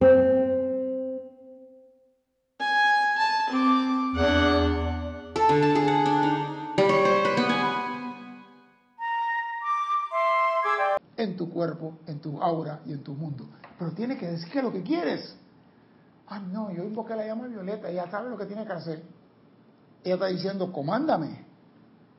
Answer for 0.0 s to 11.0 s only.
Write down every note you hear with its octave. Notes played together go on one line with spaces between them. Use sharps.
C4
G#5
A5
C4 D6
E2 D4 F#5
A4
D3
A5
G#4
F#5
D4
D#4
G3
C#5
C5
B4
B3
G#5
A#5
D6
E5 C6
G#4 D6 E6 G#6
D5 G5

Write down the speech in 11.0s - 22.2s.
en tu cuerpo, en tu aura y en tu mundo. Pero tienes que decir que lo que quieres. Ah, no, yo invoqué la llama violeta, ella sabe lo que tiene que hacer. Ella está diciendo, comándame.